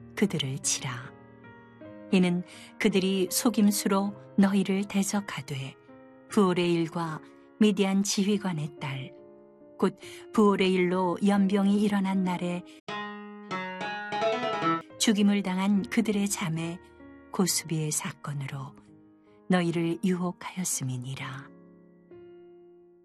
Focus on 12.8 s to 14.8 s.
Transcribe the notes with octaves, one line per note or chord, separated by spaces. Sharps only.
G#3
F#3
G#3
G#3
A3
B3
A3
G#3
E3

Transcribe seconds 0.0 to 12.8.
그들을 치라. 이는 그들이 속임수로 너희를 대적하되 부올의 일과 미디안 지휘관의 딸, 곧 부올의 일로 연병이 일어난 날에